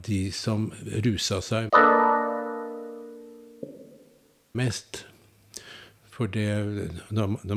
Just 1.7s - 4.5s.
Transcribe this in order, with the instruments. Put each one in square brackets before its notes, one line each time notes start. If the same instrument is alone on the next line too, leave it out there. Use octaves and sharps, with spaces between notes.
[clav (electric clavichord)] A#3 D4 A4 B4 D5 D#5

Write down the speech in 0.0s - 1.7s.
de som rusa seg